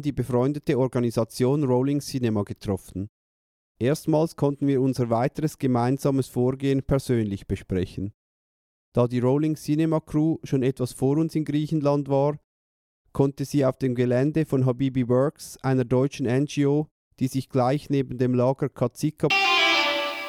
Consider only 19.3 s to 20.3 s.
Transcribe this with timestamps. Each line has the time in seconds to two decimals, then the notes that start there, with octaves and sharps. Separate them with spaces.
19.31 G4
19.44 F4
19.57 E4
19.72 D4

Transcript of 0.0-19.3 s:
die befreundete Organisation Rolling Cinema getroffen. Erstmals konnten wir unser weiteres gemeinsames Vorgehen persönlich besprechen. Da die Rolling Cinema Crew schon etwas vor uns in Griechenland war, konnte sie auf dem Gelände von Habibi Works, einer deutschen NGO, die sich gleich neben dem Lager Kazika